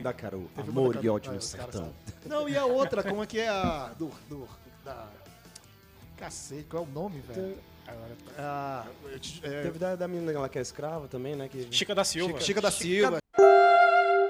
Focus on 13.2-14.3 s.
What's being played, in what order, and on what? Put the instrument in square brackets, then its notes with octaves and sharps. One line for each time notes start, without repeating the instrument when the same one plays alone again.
[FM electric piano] G4 E5 [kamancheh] F5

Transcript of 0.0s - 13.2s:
Mandacaru, Teve amor Mandacaru- e ódio Ah, no sertão. Não, e a outra, como é que é a. Do. do da. Cacete, qual é o nome, velho? Agora, Ah, é, Teve da, da menina lá que é escrava também, né? Que... Chica da Silva. Chica, Chica da Silva.